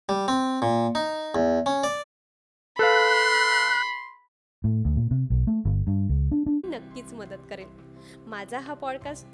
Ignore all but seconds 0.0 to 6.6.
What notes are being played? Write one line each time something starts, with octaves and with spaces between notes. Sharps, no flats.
G3
C4
A#2
D#4
E2
C#4
D5
A4 B4 F5 B5 C6 F#6
A2
D2
A#2
C3
B1
A3
G1
G2
C#2
D4
D4